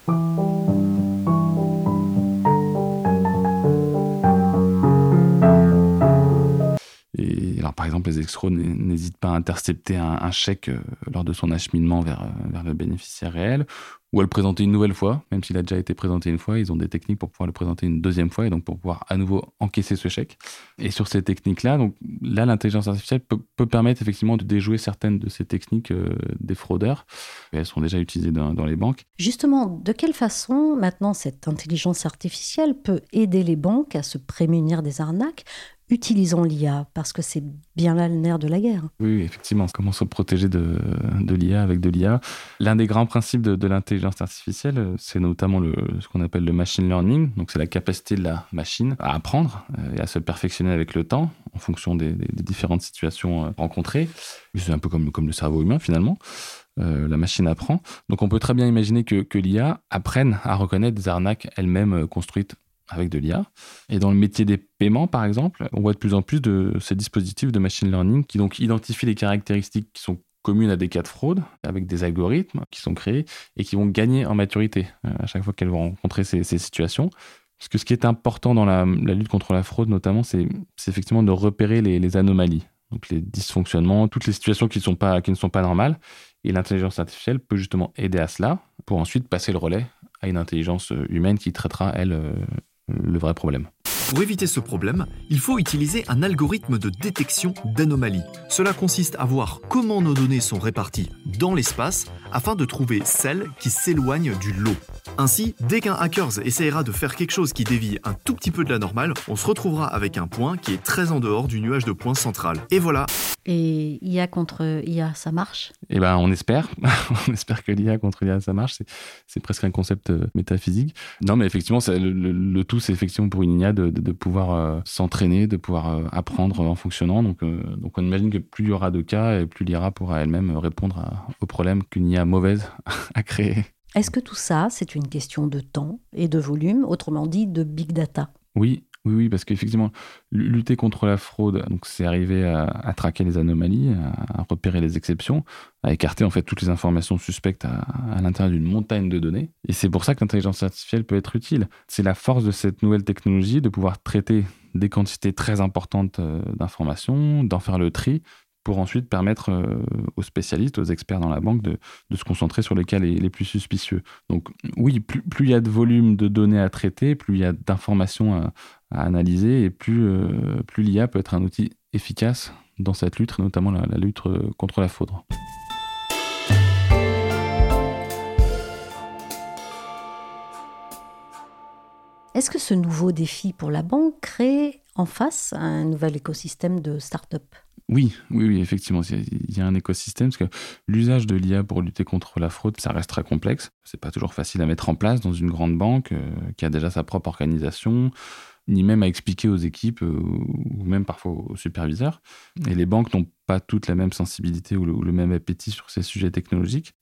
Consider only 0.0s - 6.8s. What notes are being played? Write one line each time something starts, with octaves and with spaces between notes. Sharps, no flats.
E3 D6
G3
G2
G2
E3 C#6
G3
G2 B5
G2
D3 A#5
G3
F#2 G#5
A5
F#2
G#5
D3
G3
F#2 G5
F#2
C#3
F3
F2 E5
F2
C#3 E5
F3
D#5